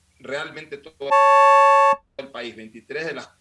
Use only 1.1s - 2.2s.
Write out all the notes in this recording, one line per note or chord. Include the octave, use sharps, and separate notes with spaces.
C#5 A5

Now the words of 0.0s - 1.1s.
realmente todo